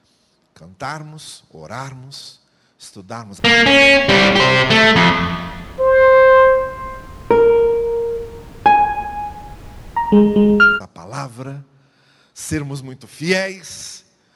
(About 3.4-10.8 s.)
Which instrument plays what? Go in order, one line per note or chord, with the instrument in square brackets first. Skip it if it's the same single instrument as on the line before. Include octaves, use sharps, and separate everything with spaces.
[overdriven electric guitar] A#3
C#4
G3 C4
G4 C5
A3
F2
[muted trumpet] C5
[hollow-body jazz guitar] A#4
G#5
[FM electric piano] A#5
G#3
G#3
F6